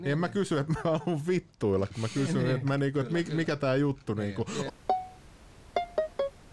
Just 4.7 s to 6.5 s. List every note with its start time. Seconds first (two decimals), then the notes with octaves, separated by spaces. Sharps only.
4.89 F#5
5.76 F5
5.98 D#5
6.19 C#5